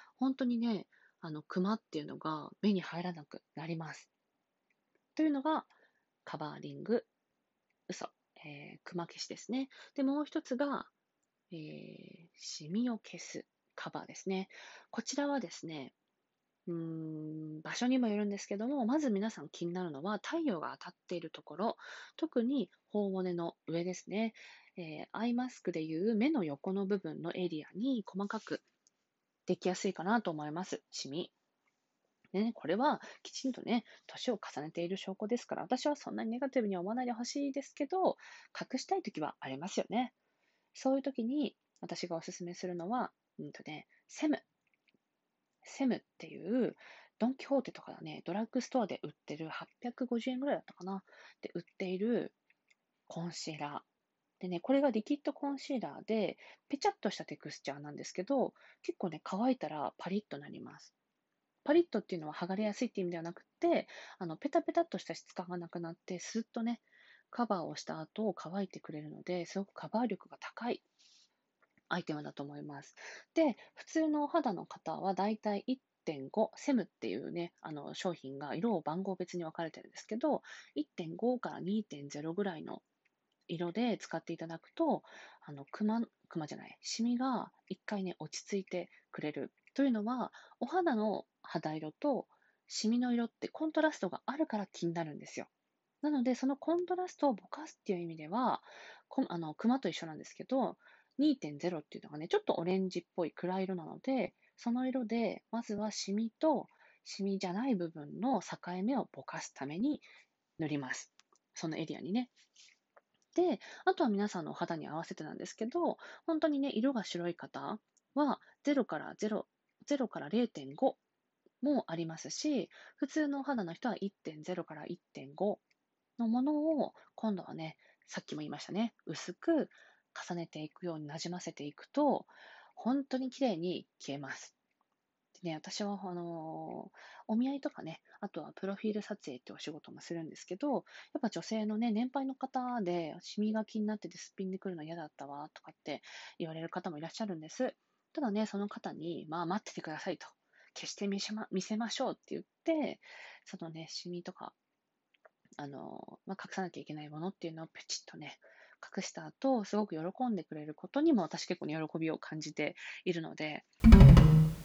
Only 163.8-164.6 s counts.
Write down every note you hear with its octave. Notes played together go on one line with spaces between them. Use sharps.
A#3
G3
C#3
E3
D#3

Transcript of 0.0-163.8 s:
本当にね、あの、クマっていうのが目に入らなくなります。というのが、カバーリング、嘘、えー、クマ消しですね。で、もう一つが、えー、シミを消すカバーですね。こちらはですね、うん、場所にもよるんですけども、まず皆さん気になるのは太陽が当たっているところ、特に頬骨の上ですね。えー、アイマスクでいう目の横の部分のエリアに細かくできやすいかなと思います。シミ。ね、これはきちんとね、年を重ねている証拠ですから、私はそんなにネガティブに思わないでほしいですけど、隠したいときはありますよね。そういうときに私がおすすめするのは、うんとね、セム。セムっていう、ドン・キホーテとかだね、ドラッグストアで売ってる850円ぐらいだったかな。で、売っているコンシーラー。でね、これがリキッドコンシーラーで、ペチャッとしたテクスチャーなんですけど、結構ね、乾いたらパリッとなります。パリッとっていうのは剥がれやすいっていう意味ではなくて、あの、ペタペタっとした質感がなくなって、スッとね、カバーをした後乾いてくれるので、すごくカバー力が高いアイテムだと思います。で、普通のお肌の方はだいたい1.5、セムっていうね、あの商品が色を番号別に分かれてるんですけど、1.5から2.0ぐらいの 色で使っていただくと、あの、クマ、クマじゃない、シミが一回ね、落ち着いてくれる。というのは、お肌の肌色とシミの色ってコントラストがあるから気になるんですよ。なので、そのコントラストをぼかすっていう意味では、こあの、クマと一緒なんですけど、2.0っていうのがね、ちょっとオレンジっぽい暗い色なので、その色で、まずはシミと シミじゃない部分の境目をぼかすために塗ります。そのエリアにね。で、あとは皆さんのお肌に合わせてなんですけど、本当にね、色が白い方 は0から0、0から0.5 もありますし、普通のお肌の人は1.0から1.5 のものを、今度はね、さっきも言いましたね、薄く重ねていくようになじませていくと、本当に綺麗に消えます。でね、私は、あのお見合いとかね、あとはプロフィール撮影ってお仕事もするんですけど、やっぱ女性のね、年配の方で、シミが気になっててすっぴんで来るの嫌だったわ、とかって言われる方もいらっしゃるんです。ただね、その方に、まあ待っててくださいと。決して見せま見せましょうって言って、そのね、シミとか、あの、まあ、隠さなきゃいけないものっていうのをペチッとね、隠した後、すごく喜んでくれることにも私結構に喜びを感じているので、